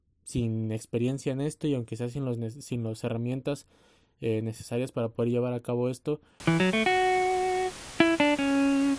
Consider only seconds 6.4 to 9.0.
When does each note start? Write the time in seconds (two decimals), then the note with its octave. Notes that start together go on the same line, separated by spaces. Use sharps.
6.47 E3
6.60 F#3
6.73 A3
6.86 F#4
8.00 E4
8.20 D4
8.39 C#4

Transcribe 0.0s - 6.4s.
sin experiencia en esto y aunque sea sin los sin las herramientas eh, necesarias para poder llevar a cabo esto